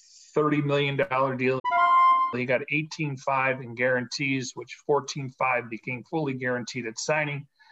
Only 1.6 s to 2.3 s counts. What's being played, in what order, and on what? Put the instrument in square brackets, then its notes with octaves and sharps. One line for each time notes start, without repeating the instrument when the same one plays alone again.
[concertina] B5
F5
C6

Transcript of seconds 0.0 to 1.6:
thirty million dollar deal.